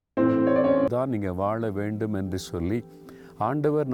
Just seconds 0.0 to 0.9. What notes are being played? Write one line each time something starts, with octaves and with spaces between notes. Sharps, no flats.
A2 E3 A3 C4 C5
C#5
D5
C#4 C#5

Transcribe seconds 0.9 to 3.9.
தான் நீங்கள் வாழ வேண்டும் என்று சொல்லி ஆண்டவர்